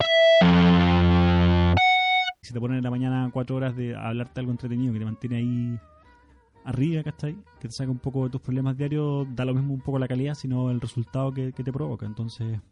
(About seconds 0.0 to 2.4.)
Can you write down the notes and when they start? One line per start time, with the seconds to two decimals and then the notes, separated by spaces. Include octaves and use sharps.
0.01 E5
0.42 F2
1.77 F#5